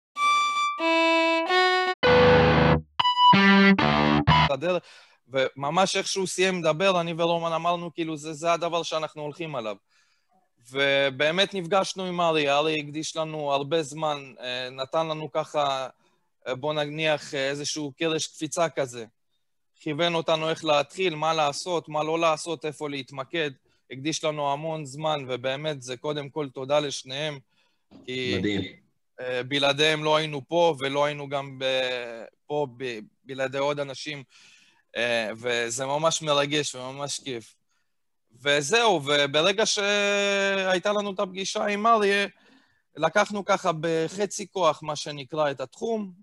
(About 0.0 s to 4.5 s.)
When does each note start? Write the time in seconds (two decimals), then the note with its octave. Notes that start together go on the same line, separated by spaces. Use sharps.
0.18 D6
0.81 E4
1.48 F#4
2.04 D#2 B4
3.01 B5
3.34 G3
3.80 A3 D4
4.28 D#2 B5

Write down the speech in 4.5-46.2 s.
הדרך, וממש איך שהוא סיים לדבר, אני ורומן אמרנו, כאילו, זה, זה הדבר שאנחנו הולכים עליו. ובאמת נפגשנו עם ארי, ארי הקדיש לנו הרבה זמן, אה, נתן לנו ככה, אה, בוא נניח, אה, איזשהו קרש קפיצה כזה. כיוון אותנו איך להתחיל, מה לעשות, מה לא לעשות, איפה להתמקד. הקדיש לנו המון זמן, ובאמת זה קודם כל תודה לשניהם. כי מדהים. בלעדיהם לא היינו פה, ולא היינו גם פה בלעדי עוד אנשים, וזה ממש מרגש וממש כיף. וזהו, וברגע שהייתה לנו את הפגישה עם אריה, לקחנו ככה בחצי כוח, מה שנקרא, את התחום.